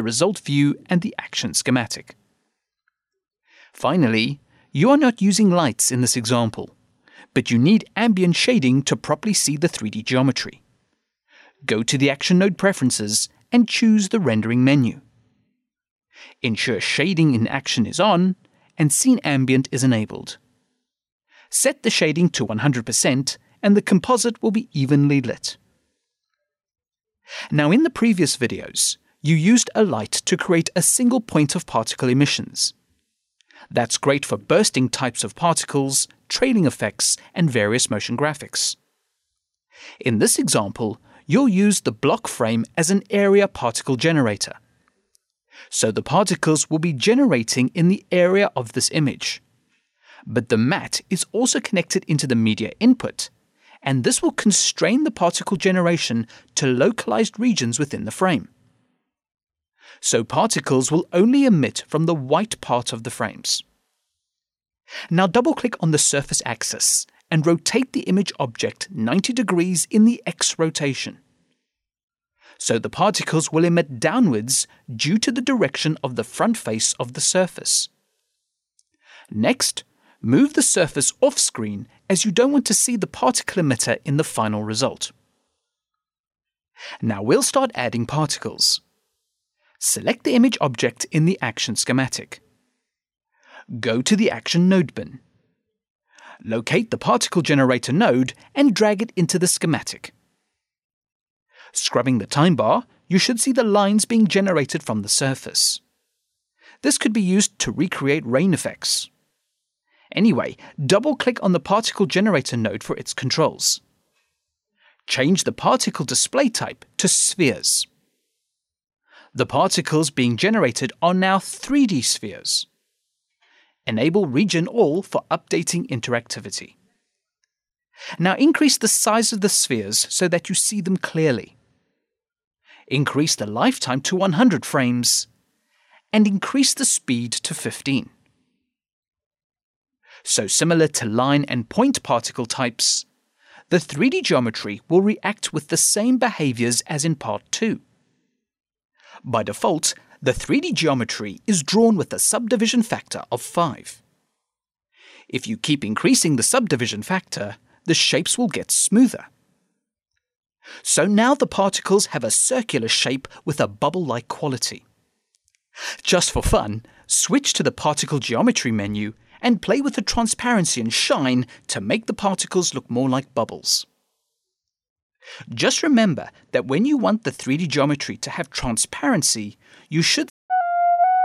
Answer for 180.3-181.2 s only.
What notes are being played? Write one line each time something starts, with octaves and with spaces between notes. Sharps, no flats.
F#5
F5
F5
F#5